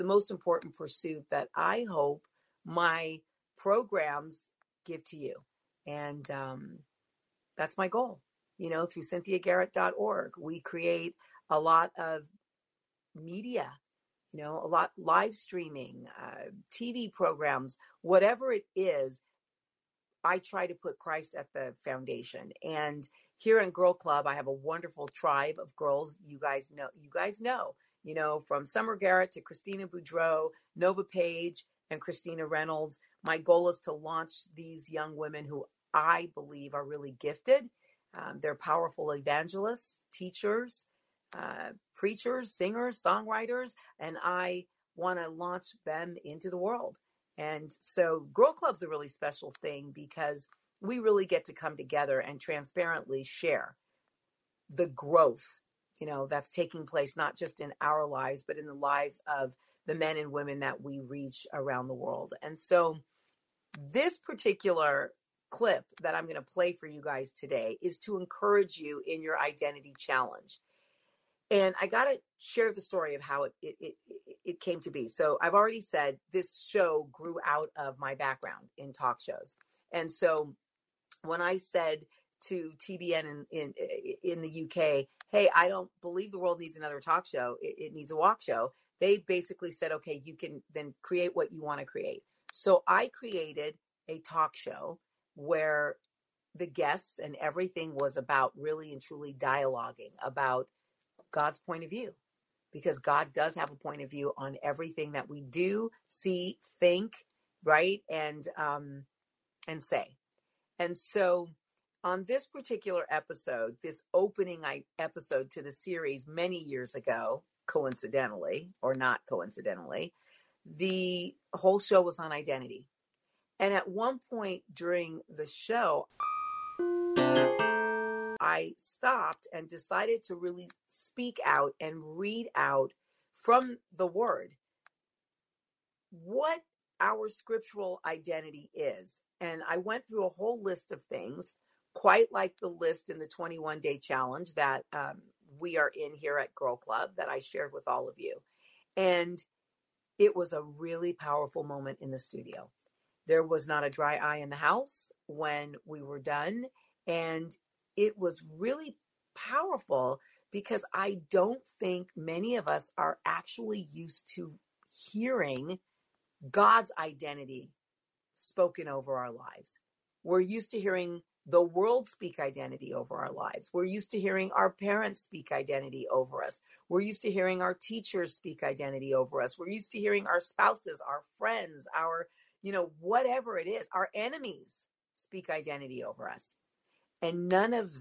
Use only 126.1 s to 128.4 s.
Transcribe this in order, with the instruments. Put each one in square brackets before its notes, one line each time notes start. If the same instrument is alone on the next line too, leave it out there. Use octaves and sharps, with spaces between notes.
[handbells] D6 D#6
F4
[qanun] C3 D4 G4
G#4 C6 C#6
[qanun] A3 [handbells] A#5 D6 G6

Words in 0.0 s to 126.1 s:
most important pursuit that I hope my programs give to you. And um, that's my goal. You know, through cynthiagarrett.org, we create a lot of media, you know, a lot live streaming, uh, TV programs, whatever it is. I try to put Christ at the foundation. And here in Girl Club, I have a wonderful tribe of girls. You guys know, you guys know, you know, from Summer Garrett to Christina Boudreau, Nova Page, and Christina Reynolds. My goal is to launch these young women who I believe are really gifted. Um, they're powerful evangelists, teachers, uh, preachers, singers, songwriters, and I want to launch them into the world. And so, Girl Club's a really special thing because we really get to come together and transparently share the growth, you know, that's taking place not just in our lives, but in the lives of the men and women that we reach around the world. And so, this particular clip that I'm going to play for you guys today is to encourage you in your identity challenge. And I got to share the story of how it, it, it, it came to be. So, I've already said this show grew out of my background in talk shows. And so, when I said to TBN in, in, in the UK, hey, I don't believe the world needs another talk show, it, it needs a walk show they basically said, okay, you can then create what you want to create. So I created a talk show where the guests and everything was about really and truly dialoguing about God's point of view because God does have a point of view on everything that we do, see, think, right, and um, and say. And so on this particular episode, this opening episode to the series many years ago, coincidentally or not coincidentally, the whole show was on identity. And at one point during the show,